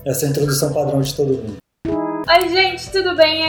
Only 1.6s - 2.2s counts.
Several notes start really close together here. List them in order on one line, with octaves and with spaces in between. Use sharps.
E4 G#4 D#4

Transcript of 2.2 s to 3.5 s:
Oi, gente, tudo bem?